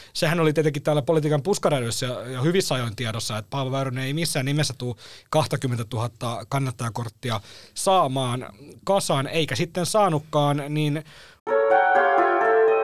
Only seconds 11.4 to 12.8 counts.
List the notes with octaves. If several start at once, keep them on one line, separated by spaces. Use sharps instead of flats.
A4 A#4 C#5
C#5 F#5 G5
G4 C#5 F5 C6
F4 G4 E5
A4 E5
D#5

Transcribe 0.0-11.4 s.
sehän oli tietenkin täällä politiikan puskaradiossa ja, hyvissä ajoin tiedossa, että Paavo Väyrynen ei missään nimessä tule 20 000 kannattajakorttia saamaan kasaan, eikä sitten saanutkaan, niin